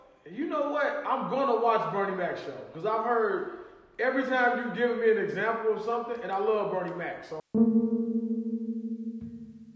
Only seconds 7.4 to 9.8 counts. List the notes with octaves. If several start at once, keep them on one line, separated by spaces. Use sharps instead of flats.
A3 A#3